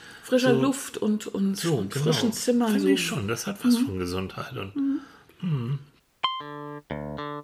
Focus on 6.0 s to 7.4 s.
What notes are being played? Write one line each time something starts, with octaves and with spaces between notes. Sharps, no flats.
C6
D3
D2
D3